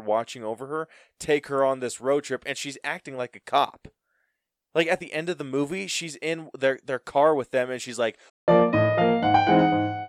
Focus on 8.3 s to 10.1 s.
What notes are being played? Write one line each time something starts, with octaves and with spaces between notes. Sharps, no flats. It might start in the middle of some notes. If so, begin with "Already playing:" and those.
F3 A#3 D5
A2 D#5
F3 A#3 F5
G#2 F#5
G5
E3 G#3 C4 D#4 F#5
F#5
G#2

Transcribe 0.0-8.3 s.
watching over her take her on this road trip and she's acting like a cop. Like at the end of the movie, she's in their their car with them and she's like,